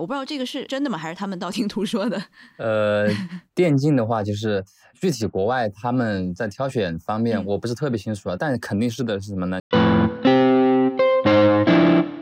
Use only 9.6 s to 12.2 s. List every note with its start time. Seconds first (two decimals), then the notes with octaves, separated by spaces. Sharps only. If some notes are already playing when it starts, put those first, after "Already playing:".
9.73 F2 A2 B4
10.25 C4 G4
10.99 C5
11.25 G#2 D#4 C5
11.67 F3 D4 E4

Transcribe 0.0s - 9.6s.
我不知道这个是真的吗，还是他们道听途说的？呃，电竞的话，就是具体国外他们在挑选方面，我不是特别清楚啊，但肯定是的是什么呢？